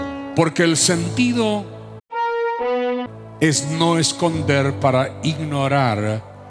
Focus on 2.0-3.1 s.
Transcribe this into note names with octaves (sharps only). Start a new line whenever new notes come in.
A#4
B3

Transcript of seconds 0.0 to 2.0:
Porque el sentido